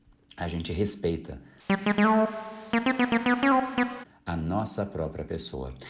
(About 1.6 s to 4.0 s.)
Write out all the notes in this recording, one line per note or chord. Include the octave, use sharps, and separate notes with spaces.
G3
G#3
G#3
A3
A#3
C4
B3
A#3
B3
C#4
C4
B3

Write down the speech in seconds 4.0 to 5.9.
a nossa própria pessoa.